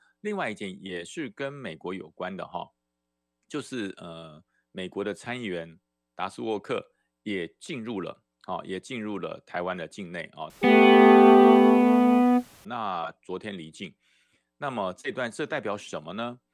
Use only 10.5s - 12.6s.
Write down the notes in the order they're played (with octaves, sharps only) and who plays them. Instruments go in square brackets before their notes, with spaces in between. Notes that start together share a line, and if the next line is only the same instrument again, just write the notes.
[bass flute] A3 [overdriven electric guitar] B3 [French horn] G4